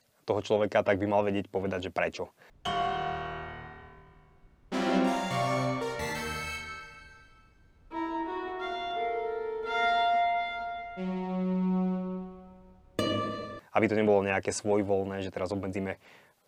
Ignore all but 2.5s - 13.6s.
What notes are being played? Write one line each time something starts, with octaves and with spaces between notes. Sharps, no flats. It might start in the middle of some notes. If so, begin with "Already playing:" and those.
D#1 F5 F#5 C#6 F#7 G7
F#3 G3 C4 E4 F4
F5 A#5
C3 D5 C#6
A#4
D#2 A5 B6 C7
E6 G6 C#7
E4 A#5
F#4
F5
A4 A#4
F5 A#5
F5
F#3
D5